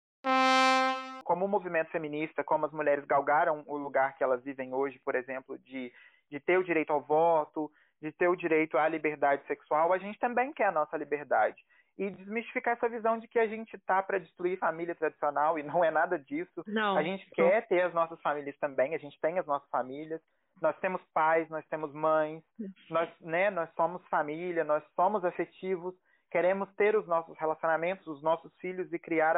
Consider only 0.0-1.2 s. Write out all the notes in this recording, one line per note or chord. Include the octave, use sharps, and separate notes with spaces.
C4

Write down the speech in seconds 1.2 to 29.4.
como o movimento feminista, como as mulheres galgaram o lugar que elas vivem hoje, por exemplo, de, de ter o direito ao voto, de ter o direito à liberdade sexual, a gente também quer a nossa liberdade. E desmistificar essa visão de que a gente está para destruir família tradicional, e não é nada disso. Não, a gente quer ter as nossas famílias também, a gente tem as nossas famílias, nós temos pais, nós temos mães, nós, né, nós somos família, nós somos afetivos, queremos ter os nossos relacionamentos, os nossos filhos e criar